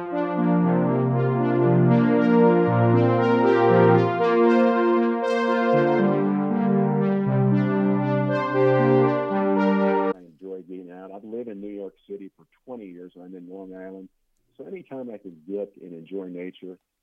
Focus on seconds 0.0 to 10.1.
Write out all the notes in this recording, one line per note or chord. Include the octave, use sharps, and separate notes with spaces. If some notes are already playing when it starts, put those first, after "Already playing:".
Already playing: F3
D4
A#3
C3
A#3
F4
D4
F3
A#3
A#4
F4
A#2
C4
A#4
G4
F3
F4
A#3
C5
A#3
A#3
C5
F4
D3
G3
D3
A#3
D3
G3
C3
D4
C3
D4
C5
G4
A#3
D4
G3
A#4
G3